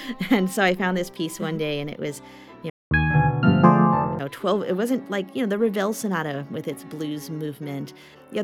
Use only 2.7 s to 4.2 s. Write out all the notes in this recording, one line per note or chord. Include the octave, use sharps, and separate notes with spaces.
D#2 G#5
B2 D3
G2 F3 G#3 A3 B3 F6
F3 A3 C4 G#4 C5 D5
F1 A5